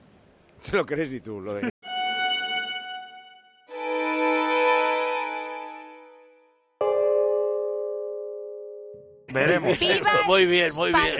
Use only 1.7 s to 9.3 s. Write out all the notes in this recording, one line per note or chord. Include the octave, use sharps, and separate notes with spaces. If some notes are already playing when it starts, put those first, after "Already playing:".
F#5
D#4 A4 B4 G#5 A5 D7
G#4 C5 D5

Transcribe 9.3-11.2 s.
Veremos. ¡Viva Muy bien, muy bien.